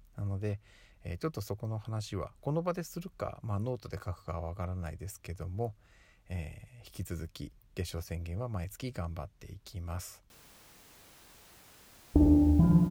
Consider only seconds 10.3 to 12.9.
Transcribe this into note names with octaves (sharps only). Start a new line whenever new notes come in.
D#2 D4
E3 F3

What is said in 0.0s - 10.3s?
なので、えー、ちょっとそこの話はこの場でするか、まあ、ノートで書くかはわからないですけども、えー、引き続き月賞宣言は毎月頑張っていきます。